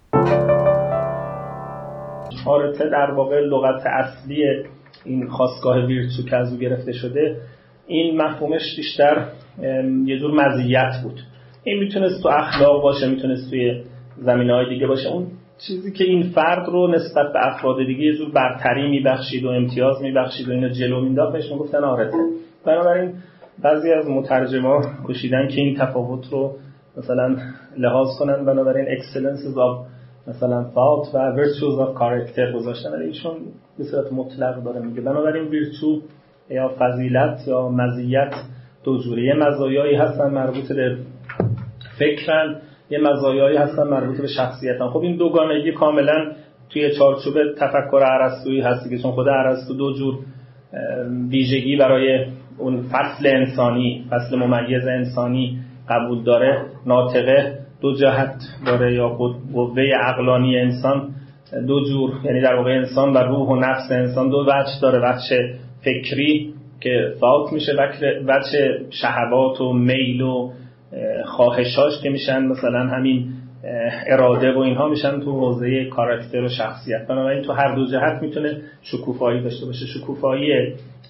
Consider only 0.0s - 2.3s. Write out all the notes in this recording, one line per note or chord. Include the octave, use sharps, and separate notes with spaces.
C#2 C#3 F3 A4
D5
D5
D5
E5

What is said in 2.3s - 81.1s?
آرته در واقع لغت اصلی این خواستگاه ویرتو که از او گرفته شده این مفهومش بیشتر یه جور مزیت بود. این می‌تونست تو اخلاق باشه می‌تونست توی زمینه های دیگه باشه. اون چیزی که این فرد رو نسبت به افراد دیگه یه جور برتری میبخشید و امتیاز میبخشید و اینو جلو مینداخت بهش می‌گفتن آرته بنابراین بعضی از مترجما کوشیدن که این تفاوت رو مثلا لحاظ کنن بنابراین excellences of مثلا thought و virtues of character گذاشتن. ولی ایشون به صورت مطلق داره میگه. بنابراین ویرتو یا فضیلت یا مزیت دو جوره. یه مزایایی هستن مربوط به فکرن یه مزایایی هستن مربوط به شخصیتن. خب این دوگانگی کاملا توی چارچوب تفکر ارسطویی هستی که چون خود ارسطو دو جور ویژگی برای اون فصل انسانی فصل ممیز انسانی قبول داره ناطقه دو جهت داره یا قوه عقلانی انسان دو جور یعنی در واقع انسان و روح و نفس انسان دو وجه داره وجه فکری که فاوت میشه وجه شهوات و میل و خواهشاش که میشن مثلا همین اراده و اینها میشن تو حوزه کاراکتر و شخصیت. بنابراین تو هر دو جهت می‌تونه شکوفایی داشته باشه. شکوفایی